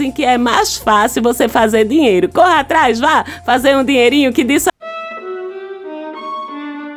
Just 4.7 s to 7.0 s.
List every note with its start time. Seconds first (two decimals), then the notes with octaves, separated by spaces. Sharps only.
4.82 E5
5.20 F#4
5.52 G4
5.87 D#4
6.16 C#6
6.51 D4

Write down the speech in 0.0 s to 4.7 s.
em que é mais fácil você fazer dinheiro. Corra atrás, vá fazer um dinheirinho que disso